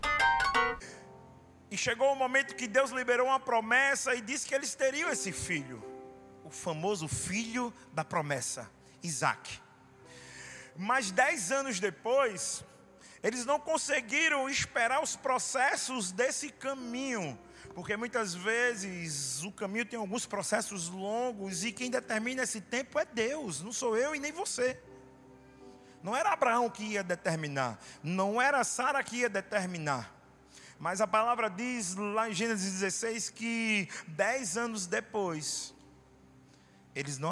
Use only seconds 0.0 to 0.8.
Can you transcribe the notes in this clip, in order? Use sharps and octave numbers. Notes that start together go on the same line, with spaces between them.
D4 D#6
C5 G5 A#5
C#6 F#6
B3 A#4 C#6